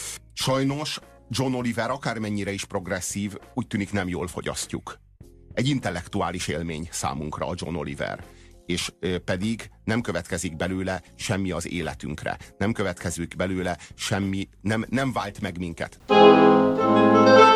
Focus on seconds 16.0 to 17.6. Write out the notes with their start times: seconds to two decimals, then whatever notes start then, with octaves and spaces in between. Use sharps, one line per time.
16.09 G#2 E3 G#3 C4 G#4
16.77 A2 G#3 C4 A4
16.94 G#4
17.10 A4
17.24 C5
17.36 A4